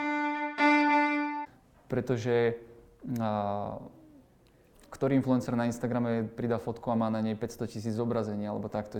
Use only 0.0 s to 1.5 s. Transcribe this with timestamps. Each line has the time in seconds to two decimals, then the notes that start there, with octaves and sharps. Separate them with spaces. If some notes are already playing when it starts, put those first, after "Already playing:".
Already playing: D4
0.58 D4
0.91 D4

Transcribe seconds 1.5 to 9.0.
pretože uh, ktorý influencer na Instagrame pridá fotku a má na nej 500 tisíc zobrazení alebo takto,